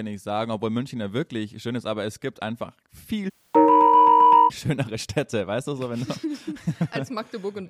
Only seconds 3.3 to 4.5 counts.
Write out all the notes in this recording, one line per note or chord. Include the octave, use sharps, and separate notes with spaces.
D#4 A#4 C#5 A#5
B5
A#5
B5
A#5
B5
A#5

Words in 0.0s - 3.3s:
nicht sagen, obwohl München ja wirklich schön ist, aber es gibt einfach viel